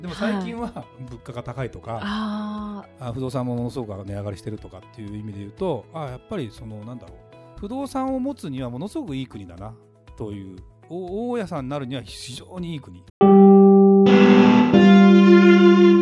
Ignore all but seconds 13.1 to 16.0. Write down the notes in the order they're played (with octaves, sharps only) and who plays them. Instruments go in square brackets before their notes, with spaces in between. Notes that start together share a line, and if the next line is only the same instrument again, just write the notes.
[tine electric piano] G3 G4
[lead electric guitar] G#3 B3
[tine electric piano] G3 [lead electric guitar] F4